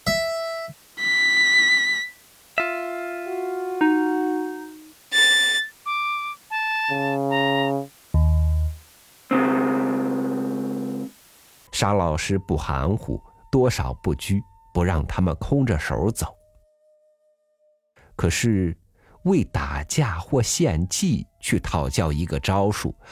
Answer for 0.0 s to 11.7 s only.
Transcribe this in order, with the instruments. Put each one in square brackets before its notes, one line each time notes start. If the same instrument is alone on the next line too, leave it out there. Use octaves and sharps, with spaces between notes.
[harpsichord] E5
[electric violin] B6
[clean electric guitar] F4 E5
[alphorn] F#4
[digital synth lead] D#4
[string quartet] A6
[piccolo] D6
A5
[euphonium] C#3
[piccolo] A#5
[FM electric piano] D#2
[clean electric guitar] C#2 C#3 C4